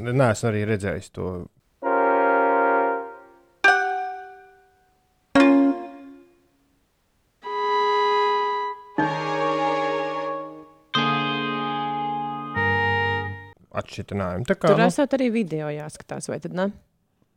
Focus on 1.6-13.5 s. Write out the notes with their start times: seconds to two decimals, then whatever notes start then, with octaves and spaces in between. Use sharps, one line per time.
1.84 C#4 F4 G4 A#4 C5
3.64 G4 F#5
5.35 A#3 C#4 F4
7.48 G#4 B5
8.98 D#3 D4 D#4 G#4 A#4 C#5 G6
10.95 D3 A#3 D4 G#4 C5 D#6
12.56 G2 A#4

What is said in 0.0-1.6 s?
un neesmu arī redzējis to